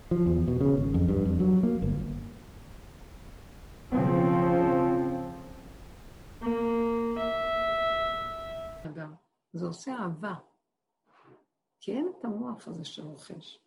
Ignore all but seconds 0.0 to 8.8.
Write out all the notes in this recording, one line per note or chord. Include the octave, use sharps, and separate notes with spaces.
F3
E2
B2
C#3
G#1
F2
G2
F2
F#3
A#3
G1
C#3 F3 C4
A#3
E5